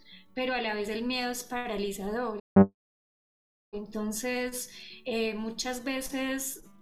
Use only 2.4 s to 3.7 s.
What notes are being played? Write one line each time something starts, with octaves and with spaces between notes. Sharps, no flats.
G2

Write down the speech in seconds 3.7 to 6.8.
Entonces, eh, muchas veces